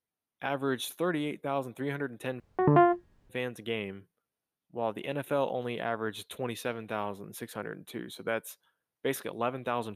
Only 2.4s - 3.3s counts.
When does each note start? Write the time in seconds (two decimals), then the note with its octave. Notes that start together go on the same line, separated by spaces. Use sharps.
2.59 F#4
2.67 D3
2.76 F4